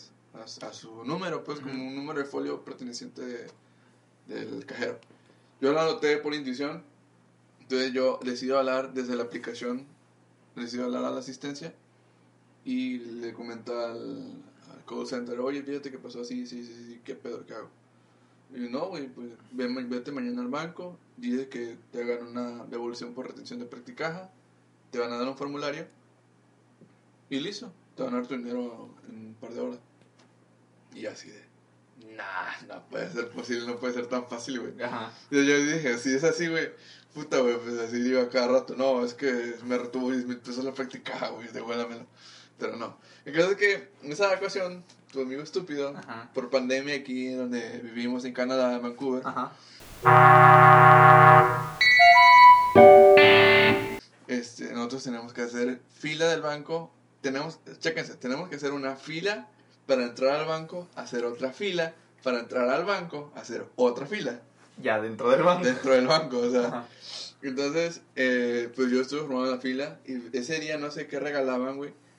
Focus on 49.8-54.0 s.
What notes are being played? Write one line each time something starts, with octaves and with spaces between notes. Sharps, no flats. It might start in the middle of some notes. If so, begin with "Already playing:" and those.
B2 D#3
B6 C#7
F5
B5
G4 D5 F#5
A2 D4